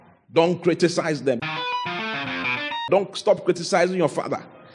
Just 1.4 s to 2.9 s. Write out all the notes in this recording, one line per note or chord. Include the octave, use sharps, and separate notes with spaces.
D#3
B4
B5
F3
A3
C#3
F2
B2
D4
A#5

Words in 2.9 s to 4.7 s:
Don't stop criticizing your father.